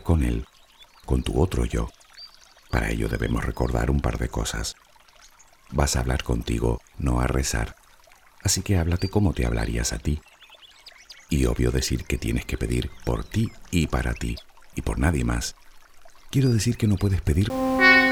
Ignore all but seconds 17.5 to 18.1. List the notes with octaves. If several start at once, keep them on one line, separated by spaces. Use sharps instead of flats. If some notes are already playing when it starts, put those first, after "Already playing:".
Already playing: C4
F#4